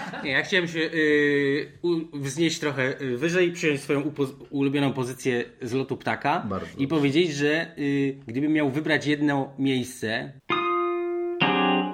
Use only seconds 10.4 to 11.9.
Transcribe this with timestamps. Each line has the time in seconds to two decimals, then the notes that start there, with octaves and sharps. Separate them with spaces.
10.50 F4 D#6
11.42 F#3 C4 D4 G4 G#4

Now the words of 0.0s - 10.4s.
nie, ja chciałem się y, wznieść trochę y, wyżej, przyjąć swoją ulubioną pozycję z lotu ptaka Bardzo i powiedzieć, że y, gdybym miał wybrać jedno miejsce,